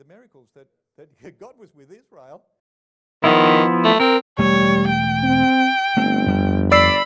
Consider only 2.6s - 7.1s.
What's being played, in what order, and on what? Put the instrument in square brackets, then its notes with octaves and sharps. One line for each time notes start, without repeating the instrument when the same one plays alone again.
[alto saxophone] D#3 [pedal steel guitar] F3 B3 E4
[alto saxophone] A3
[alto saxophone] C4 [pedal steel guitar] A#4
[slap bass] E1 A3 [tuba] G3 [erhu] C#5
[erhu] G5
[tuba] C4
[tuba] G1 [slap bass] A3 C4
[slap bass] F2 G3
[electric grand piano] D5 E6 C7 [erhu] B5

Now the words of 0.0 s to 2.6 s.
miracles that, that God was with Israel.